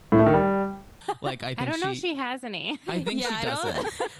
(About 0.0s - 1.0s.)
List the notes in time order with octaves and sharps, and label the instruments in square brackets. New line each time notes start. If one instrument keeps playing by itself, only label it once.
[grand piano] A2
A3
D#3
G3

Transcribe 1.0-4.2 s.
like I think I don't know she, if she has any. I think Yeah, she don't- doesn't.